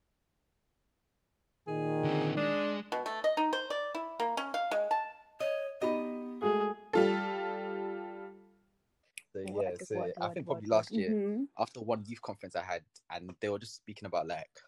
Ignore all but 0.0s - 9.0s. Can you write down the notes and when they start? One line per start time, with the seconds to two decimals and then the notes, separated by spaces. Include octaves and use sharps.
1.67 A#2 D#3 G#4
2.04 D3 C4
2.37 G#3 D4
2.92 B2
3.06 A3
3.24 D#5
3.37 D#4
3.53 C5
3.70 D5
3.95 E4
4.20 A#3
4.37 C#4
4.54 F5
4.71 G#3
4.91 A5
5.40 C#5 D#5
5.81 B3 D#4 G4 D#5 B5
6.42 G#3 A3 F#4 G#4
6.93 G3 F4 A4